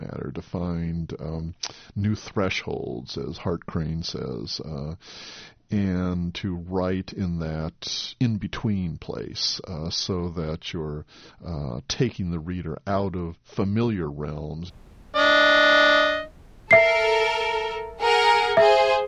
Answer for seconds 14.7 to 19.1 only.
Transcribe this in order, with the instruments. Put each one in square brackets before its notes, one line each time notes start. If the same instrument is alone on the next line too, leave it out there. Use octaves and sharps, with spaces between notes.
[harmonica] D4 D#5
[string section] A4 A#4 [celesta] E5 C7
[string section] G#4 A#4 F#5
[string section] G#4 C5 [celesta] E5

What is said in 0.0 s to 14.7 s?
matter, to find um, new thresholds, as Hart Crane says. Uh, and to write in that in between place uh, so that you're uh, taking the reader out of familiar realms